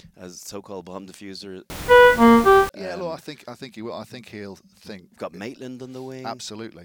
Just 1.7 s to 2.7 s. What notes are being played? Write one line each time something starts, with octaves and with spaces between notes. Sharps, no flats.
B4
A#3
G4